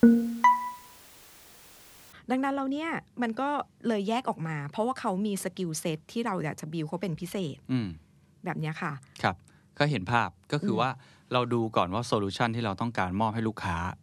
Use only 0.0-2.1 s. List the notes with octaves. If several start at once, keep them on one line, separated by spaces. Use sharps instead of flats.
A#3
B5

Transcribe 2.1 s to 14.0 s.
ดังนั้นเราเนี่ยมันก็ เลยแยกออกมา เพราะว่าเขามี skill set ที่เราอยากจะบิวเขาเป็นพิเศษอืม แบบเนี้ยค่ะครับก็เห็นภาพก็คือว่าเราดูก่อนว่าโซลูชันที่เราต้องการมอบให้ลูกค้า